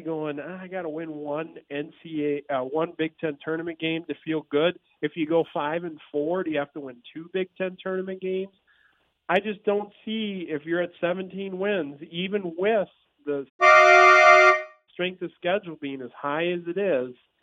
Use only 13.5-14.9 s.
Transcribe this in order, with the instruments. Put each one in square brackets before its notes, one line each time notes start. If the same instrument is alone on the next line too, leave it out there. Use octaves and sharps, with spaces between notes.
[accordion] F#4 D#5 F5 D6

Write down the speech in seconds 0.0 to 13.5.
going. Ah, I got to win one NCAA, uh, one Big Ten tournament game to feel good. If you go five and four, do you have to win two Big Ten tournament games? I just don't see if you're at 17 wins, even with the